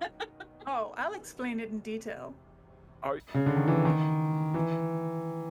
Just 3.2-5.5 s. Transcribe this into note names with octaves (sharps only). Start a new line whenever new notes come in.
C#3
D3
D#3
E3
D#3
E3